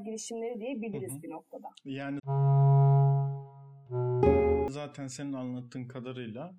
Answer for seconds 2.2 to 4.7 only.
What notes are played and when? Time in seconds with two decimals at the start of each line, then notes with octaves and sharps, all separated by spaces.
2.26 C#3
3.89 B2
4.23 D#2 C#4 G#4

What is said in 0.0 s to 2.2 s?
girişimleri diye biliriz hı hı. bir noktada. Yani